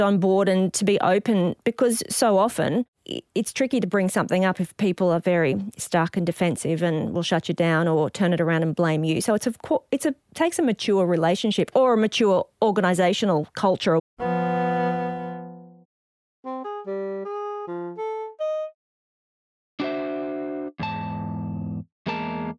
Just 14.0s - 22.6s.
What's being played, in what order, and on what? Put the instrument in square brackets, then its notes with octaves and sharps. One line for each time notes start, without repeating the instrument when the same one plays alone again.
[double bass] F3 B3
[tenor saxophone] C4
G#4
G3
G#4
F3
A4
D#5
[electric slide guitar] D4 F#4 C5 E5
E2 G#2 A5
E2 G#3 A#3 A#4 A5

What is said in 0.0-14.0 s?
on board and to be open because so often it's tricky to bring something up if people are very stuck and defensive and will shut you down or turn it around and blame you. So it's a it's a takes a mature relationship or a mature organizational culture or